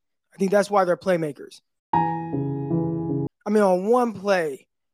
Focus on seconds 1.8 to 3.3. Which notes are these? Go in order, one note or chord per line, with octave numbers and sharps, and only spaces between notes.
E3 G#5 A#5
C#3
E3
C#3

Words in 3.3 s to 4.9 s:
I mean, on one play,